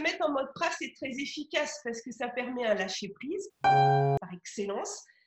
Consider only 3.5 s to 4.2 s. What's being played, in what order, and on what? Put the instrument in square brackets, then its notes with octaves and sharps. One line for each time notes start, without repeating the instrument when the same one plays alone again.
[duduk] C#3 [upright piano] G5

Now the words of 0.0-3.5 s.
mettre en mode PRAF, c'est très efficace parce que ça permet un lâcher prise